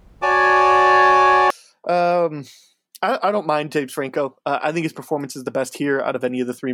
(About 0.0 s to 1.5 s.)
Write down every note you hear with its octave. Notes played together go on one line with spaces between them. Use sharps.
F#4 C#5 D5 G#5 A5 D6